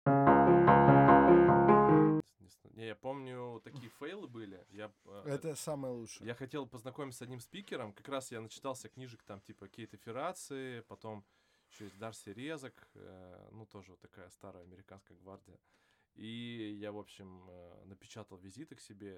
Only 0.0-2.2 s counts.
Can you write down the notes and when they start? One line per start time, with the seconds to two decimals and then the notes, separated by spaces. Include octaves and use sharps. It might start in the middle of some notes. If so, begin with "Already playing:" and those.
0.06 C#3
0.27 C#2
0.47 F3
0.67 C#2
0.88 C#3
1.08 C#2
1.28 F3
1.48 C#2
1.68 G#3
1.89 D#3